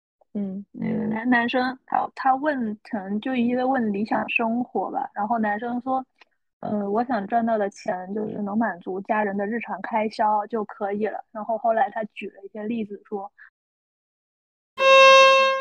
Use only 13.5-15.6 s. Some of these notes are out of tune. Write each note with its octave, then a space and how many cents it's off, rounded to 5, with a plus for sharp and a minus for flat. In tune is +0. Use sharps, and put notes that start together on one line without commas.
C5 +40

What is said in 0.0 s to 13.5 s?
嗯，那个男男生他他问，可能就一个问理想生活吧。然后男生说，呃，我想赚到的钱就是能满足家人的日常开销就可以了。然后后来他举了一些例子说。